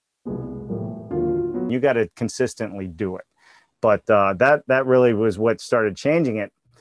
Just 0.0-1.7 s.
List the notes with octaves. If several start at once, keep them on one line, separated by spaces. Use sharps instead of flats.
C2 B2 G#3 B3
A2 E3 G3 A#3
D#2 D3 F#3 F4
F#3 B3